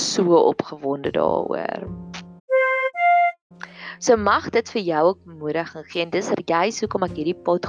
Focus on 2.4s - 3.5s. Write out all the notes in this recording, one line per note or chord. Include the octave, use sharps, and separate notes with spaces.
C5
F5